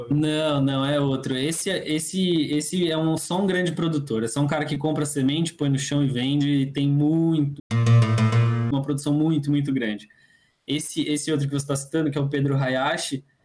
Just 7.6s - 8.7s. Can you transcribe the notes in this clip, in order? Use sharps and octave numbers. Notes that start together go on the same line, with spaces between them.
A#2
A#2
A2
A2
A#2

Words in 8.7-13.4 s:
uma produção muito, muito grande. Esse, esse outro que você está citando, que é o Pedro Hayashi,